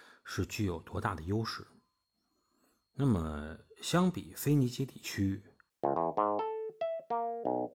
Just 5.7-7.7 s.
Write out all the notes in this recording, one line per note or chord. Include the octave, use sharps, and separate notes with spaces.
C#2
E2
G#2
A4
E5
A#3
B1